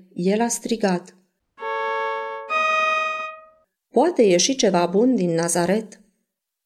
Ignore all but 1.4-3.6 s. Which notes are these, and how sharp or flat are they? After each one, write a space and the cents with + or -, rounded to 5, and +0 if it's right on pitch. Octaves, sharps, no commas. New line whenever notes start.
A4 +30 C#5 +0
D#5 +30 D#6 +0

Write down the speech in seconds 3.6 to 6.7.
Poate ieși ceva bun din Nazaret?